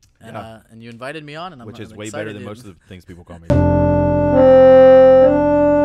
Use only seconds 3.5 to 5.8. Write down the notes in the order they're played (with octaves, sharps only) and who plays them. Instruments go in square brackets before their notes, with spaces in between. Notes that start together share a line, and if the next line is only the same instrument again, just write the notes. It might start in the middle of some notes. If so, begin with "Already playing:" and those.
Already playing: [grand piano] F1 [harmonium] D4
[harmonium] C4
D4